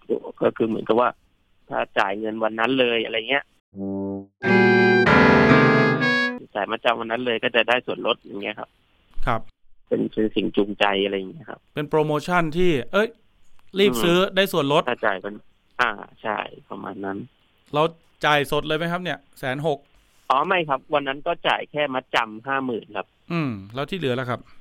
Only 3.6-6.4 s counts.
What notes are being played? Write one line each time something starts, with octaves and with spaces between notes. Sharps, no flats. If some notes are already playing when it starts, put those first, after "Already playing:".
G2
A#2 G3 B3 F#4 G#4 G5
F#1 D#2 C#3 G3 A3 B3 G4 G#4
C3 D#3
B3 C#5